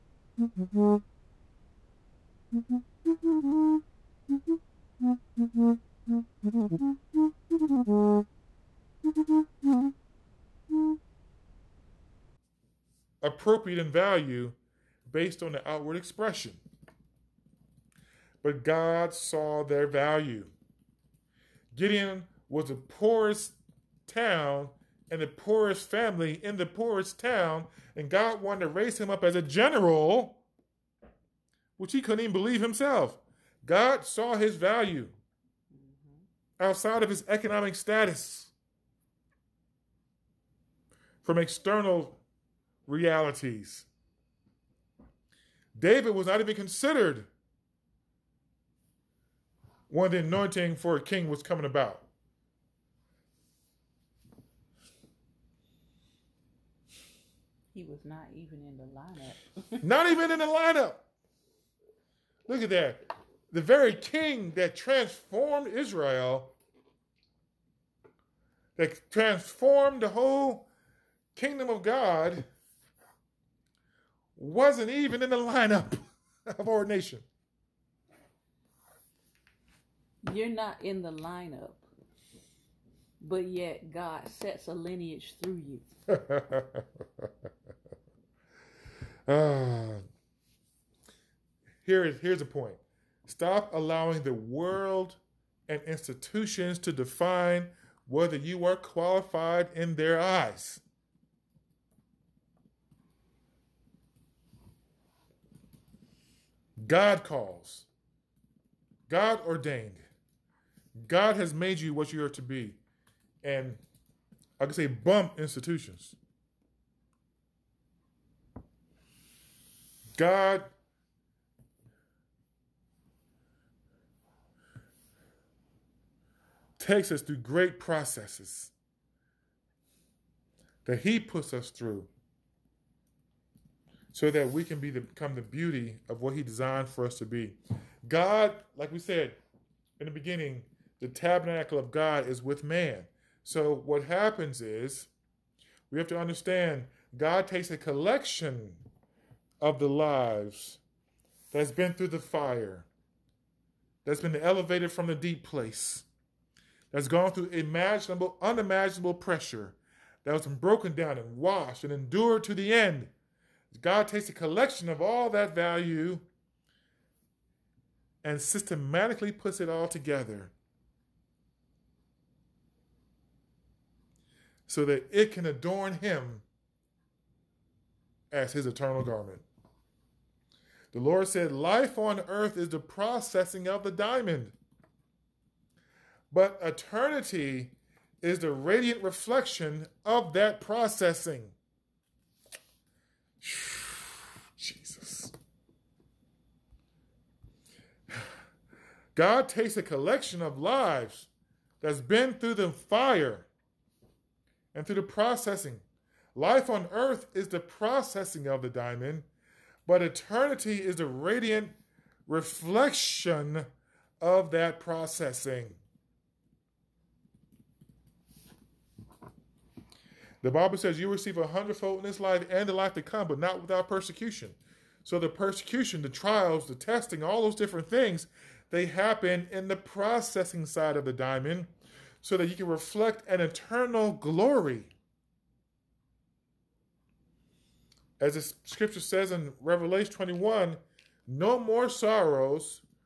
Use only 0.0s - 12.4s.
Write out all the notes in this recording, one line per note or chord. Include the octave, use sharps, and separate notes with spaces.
A#3
F#3
G#3
A#3
B3
E4
E4
D#4
C#4
D#4
C#4
E4
B3
A#3
A#3
A#3
G#3
A#3
G#3
E3
C#4
D#4
E4
D#4
C#4
B3
G#3
D#4
D#4
D#4
C#4
B3
C#4
D#4